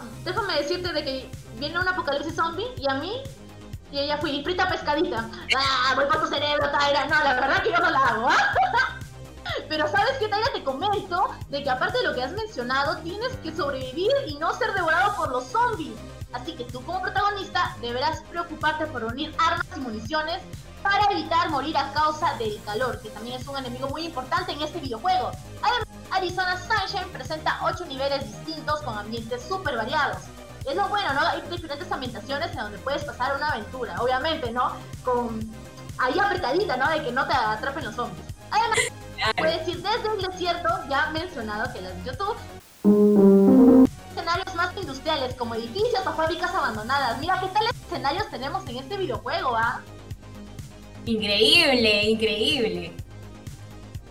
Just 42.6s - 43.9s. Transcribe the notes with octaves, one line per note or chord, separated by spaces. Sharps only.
G#3
G3
C4
A#3
C4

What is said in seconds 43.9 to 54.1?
escenarios más industriales como edificios o fábricas abandonadas. Mira qué tales escenarios tenemos en este videojuego, ¿ah? Increíble, increíble.